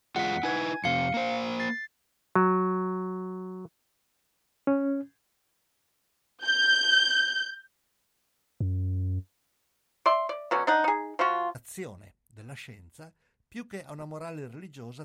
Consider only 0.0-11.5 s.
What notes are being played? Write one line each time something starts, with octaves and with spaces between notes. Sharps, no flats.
E2 G#3 F4 F#5 B6
D#4 E4 B4 G#5 G#6
F2 C3 F5 C#7
A#3 C5
A6 C7
F#3
C#4
G6
F#2
D5 E5 C6
D5
B2 D3 F#3 C#4
D4 D#4 F#5
D#4 G#4
F3 F4 F#4